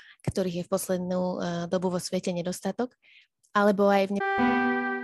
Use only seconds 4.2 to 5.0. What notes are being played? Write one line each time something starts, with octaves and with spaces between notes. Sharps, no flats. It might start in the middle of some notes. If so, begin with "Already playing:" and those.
Already playing: G4
B3